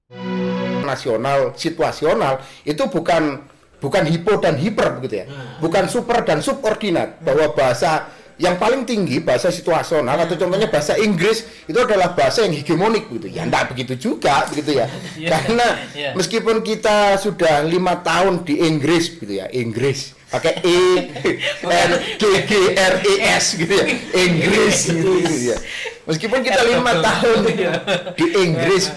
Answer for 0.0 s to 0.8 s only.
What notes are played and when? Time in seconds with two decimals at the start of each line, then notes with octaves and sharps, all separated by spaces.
0.09 B2 F#3 B4
0.38 C#5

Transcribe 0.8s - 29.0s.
nasional, situasional itu bukan bukan hipo dan hiper begitu ya. Bukan super dan subordinat. Bahwa bahasa yang paling tinggi bahasa situasional atau contohnya bahasa Inggris itu adalah bahasa yang hegemonik gitu ya enggak begitu juga begitu ya. Iya. karena Iya. meskipun kita sudah lima tahun di Inggris gitu ya Inggris pakai E N G G R E S gitu ya. Inggris gitu ya meskipun kita lima tahun di Inggris